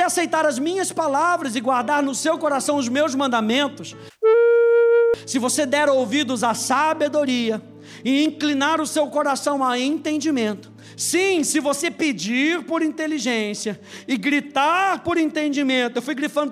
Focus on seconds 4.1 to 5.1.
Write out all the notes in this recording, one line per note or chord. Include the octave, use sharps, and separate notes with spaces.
A4
A#4